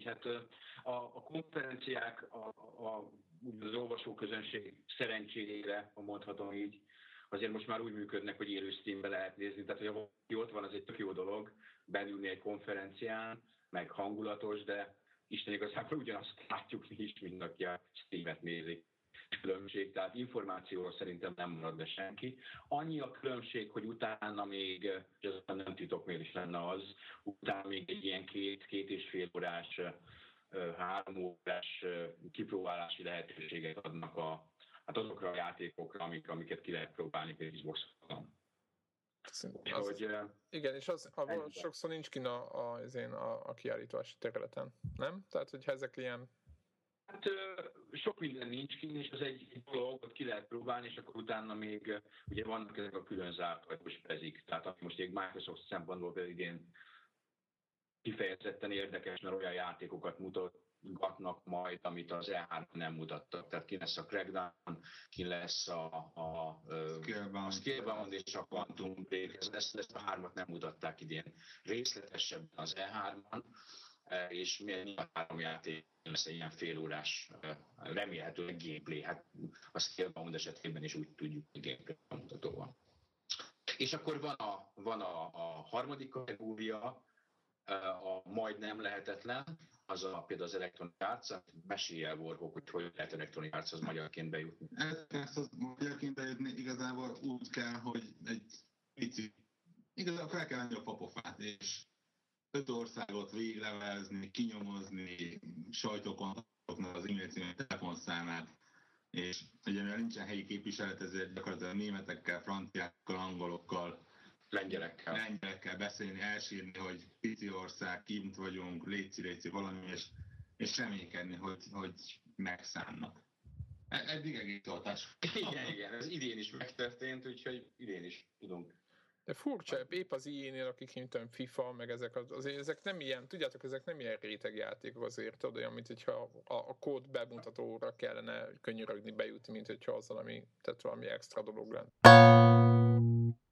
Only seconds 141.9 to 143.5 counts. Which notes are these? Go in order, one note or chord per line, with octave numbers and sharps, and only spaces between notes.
A#2 B3 C#5 F5